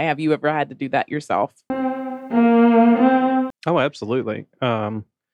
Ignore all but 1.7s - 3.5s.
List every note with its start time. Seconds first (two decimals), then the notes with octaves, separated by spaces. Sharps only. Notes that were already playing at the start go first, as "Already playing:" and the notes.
Already playing: C4
2.32 A#3
2.98 C4